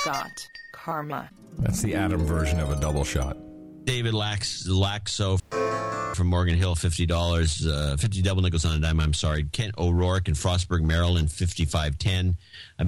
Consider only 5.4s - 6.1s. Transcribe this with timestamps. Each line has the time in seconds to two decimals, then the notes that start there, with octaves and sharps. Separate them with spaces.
5.52 A2 F3 A3 C4
5.72 C#4
5.92 D4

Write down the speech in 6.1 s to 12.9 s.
from Morgan Hill, fifty dollars, uh, fifty double nickels on a dime. I'm sorry, Kent O'Rourke in Frostburg, Maryland, fifty five ten. I've